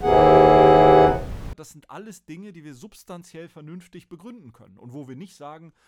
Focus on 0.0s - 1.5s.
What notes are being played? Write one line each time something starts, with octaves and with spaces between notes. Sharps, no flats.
D#2 C3 E3 A#3 G#4 F#5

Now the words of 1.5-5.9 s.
Das sind alles Dinge, die wir substanziell vernünftig begründen können und wo wir nicht sagen,